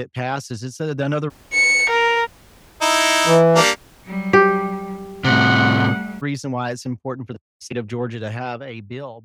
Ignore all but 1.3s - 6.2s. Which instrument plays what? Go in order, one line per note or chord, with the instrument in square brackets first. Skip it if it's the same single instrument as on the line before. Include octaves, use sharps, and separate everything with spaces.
[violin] C#7
A#4
[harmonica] D#4 E4
[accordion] E3
[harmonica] G3 A#3 D4
[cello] F#3 G3
[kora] G4
[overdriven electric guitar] A2 C3 [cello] G3 A3 [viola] F#5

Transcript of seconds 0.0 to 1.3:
it passes, it's another